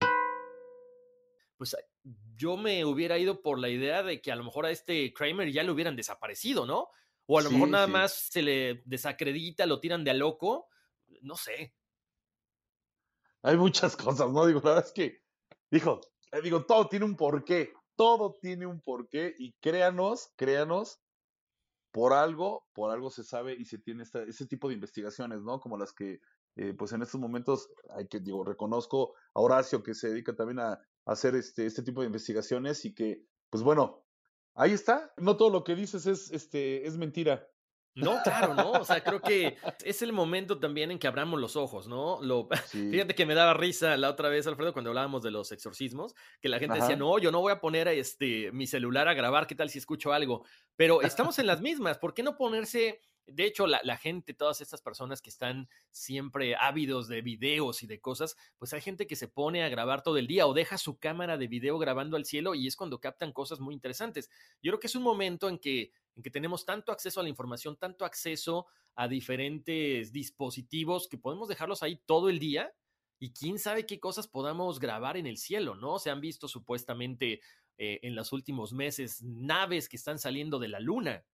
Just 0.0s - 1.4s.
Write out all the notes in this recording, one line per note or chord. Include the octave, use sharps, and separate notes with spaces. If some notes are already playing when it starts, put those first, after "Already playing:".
B4 C5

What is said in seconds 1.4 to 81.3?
pues yo me hubiera ido por la idea de que a lo mejor a este Kramer ya le hubieran desaparecido, ¿no? O a lo mejor nada más se le desacredita, lo tiran de a loco. No sé. Hay muchas cosas, ¿no? Digo, la verdad es que, dijo, eh, digo, todo tiene un porqué. Todo tiene un porqué. Y créanos, créanos, por algo, por algo se sabe y se tiene ese tipo de investigaciones, ¿no? Como las que, eh, pues en estos momentos, hay que, digo, reconozco a Horacio que se dedica también a, a hacer este, este tipo de investigaciones y que, pues bueno, Ahí está. No todo lo que dices es, este, es mentira. No, claro, ¿no? O sea, creo que es el momento también en que abramos los ojos, ¿no? Lo, Fíjate que me daba risa la otra vez, Alfredo, cuando hablábamos de los exorcismos, que la gente decía, no, yo no voy a poner este, mi celular a grabar, ¿qué tal si escucho algo? Pero estamos en las mismas, ¿por qué no ponerse de hecho, la, gente, todas estas personas que están siempre ávidos de videos y de cosas, pues hay gente que se pone a grabar todo el día o deja su cámara de video grabando al cielo y es cuando captan cosas muy interesantes. Yo creo que es un momento en que, en que tenemos tanto acceso a la información, tanto acceso a diferentes dispositivos que podemos dejarlos ahí todo el día y quién sabe qué cosas podamos grabar en el cielo, ¿no? Se han visto supuestamente eh, en los últimos meses naves que están saliendo de la luna.